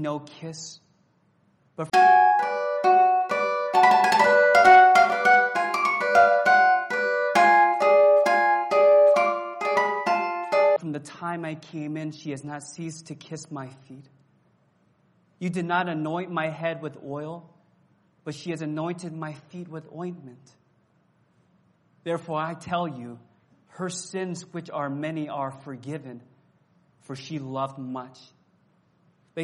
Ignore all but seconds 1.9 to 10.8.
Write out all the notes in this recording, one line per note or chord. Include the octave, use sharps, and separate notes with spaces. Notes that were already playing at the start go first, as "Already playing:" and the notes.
F#4 G#5
B4 D5
F#4
B4 D5
F#4 A5
B5
A5
G#5
A5
B4 D5 B5
F5
F#4 F#5
F5
B4 D5
F#5
F4 G#5
D6
C#6
B4 D5
F5
F4 F#5
B4 D5
F4 G#5
G#4 D5
F4 G#5
G#4 D5
F4 D6
G#4 D5
B5
F4 A5
G#4 D5